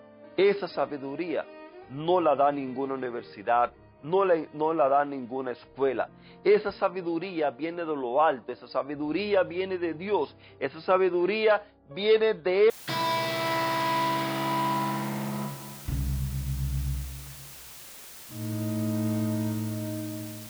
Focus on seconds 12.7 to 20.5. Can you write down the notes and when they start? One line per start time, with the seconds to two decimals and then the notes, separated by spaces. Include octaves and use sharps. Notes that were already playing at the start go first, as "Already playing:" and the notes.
12.90 C#2 E4
15.88 C2 C#3
18.32 A2 D#4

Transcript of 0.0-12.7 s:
esa sabiduría no la da ninguna universidad, no la, no la da ninguna escuela. Esa sabiduría viene de lo alto, esa sabiduría viene de Dios, esa sabiduría viene de